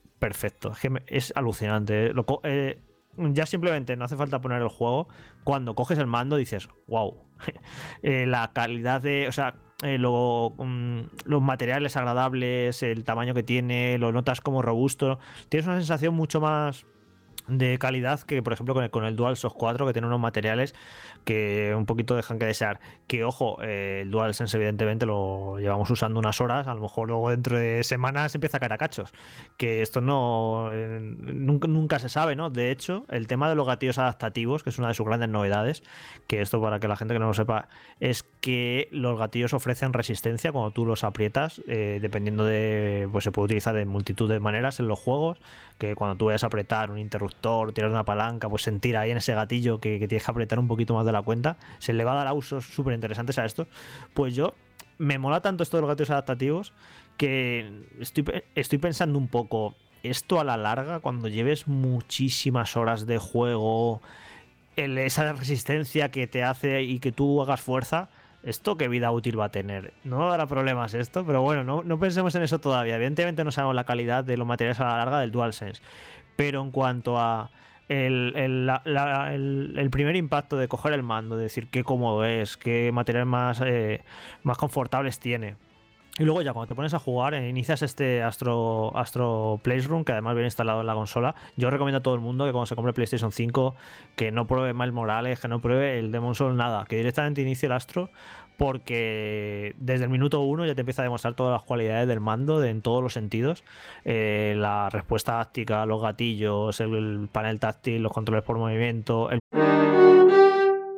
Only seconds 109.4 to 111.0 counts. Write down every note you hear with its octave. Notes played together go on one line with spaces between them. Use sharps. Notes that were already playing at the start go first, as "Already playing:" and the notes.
D#3 G3 D4 D#4
F#4
G4